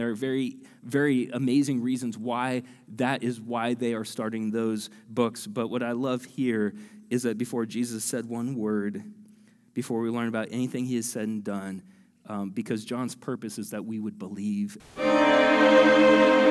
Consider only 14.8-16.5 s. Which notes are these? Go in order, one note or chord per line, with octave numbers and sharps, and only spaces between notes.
D3 A3 C4 D#4 D5
C5
D3 A3 C4 D#4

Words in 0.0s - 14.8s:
there are very, very amazing reasons why that is why they are starting those books. But what I love here is that before Jesus said one word, before we learn about anything he has said and done, um, because John's purpose is that we would believe,